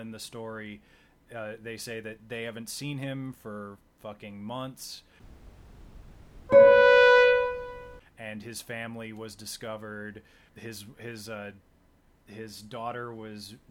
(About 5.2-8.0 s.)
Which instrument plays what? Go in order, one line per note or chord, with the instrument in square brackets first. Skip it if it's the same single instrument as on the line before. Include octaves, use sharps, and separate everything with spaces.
[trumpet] B4 [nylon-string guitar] C#5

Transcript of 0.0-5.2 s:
in the story uh, they say that they haven't seen him for fucking months